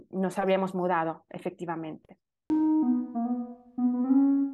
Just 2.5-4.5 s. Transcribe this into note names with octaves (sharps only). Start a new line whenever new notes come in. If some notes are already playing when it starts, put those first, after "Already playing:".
Already playing: D#4
B3
A#3
B3
B3
B3
C4
C#4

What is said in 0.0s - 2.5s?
nos habríamos mudado, efectivamente.